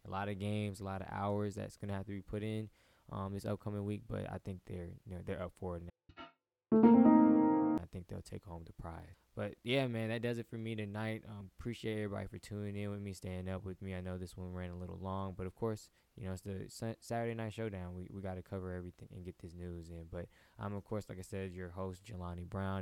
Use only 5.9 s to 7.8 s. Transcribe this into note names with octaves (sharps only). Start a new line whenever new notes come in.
A3
A#3
C4
D#4